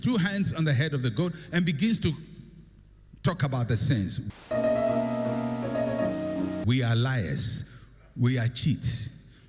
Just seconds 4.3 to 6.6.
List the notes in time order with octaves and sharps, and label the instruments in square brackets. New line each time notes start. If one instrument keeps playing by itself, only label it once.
[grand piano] B2 A#3 C#4 [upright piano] D#5
[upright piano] D#5
E5
[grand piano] B2 A#3 C#4 [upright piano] E5
[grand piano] B2 A#3 C#4
[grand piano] B2 A#3 C#4 [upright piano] C#5
[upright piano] D#5
C#5
[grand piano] F#2 D#3 F#3 C#4 [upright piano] D#5
[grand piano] F#2 D#3 F#3 C#4